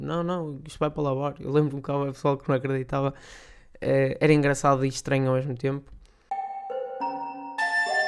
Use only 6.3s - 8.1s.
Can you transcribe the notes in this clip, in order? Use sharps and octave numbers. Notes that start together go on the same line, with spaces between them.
G5
B4 C5
C#4 A#5
F5 A5 A6
G4 D#5 F#5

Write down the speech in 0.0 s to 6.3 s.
Não, não, isto vai para lavar. Eu lembro-me que havia pessoal que não acreditava. É, era engraçado e estranho ao mesmo tempo.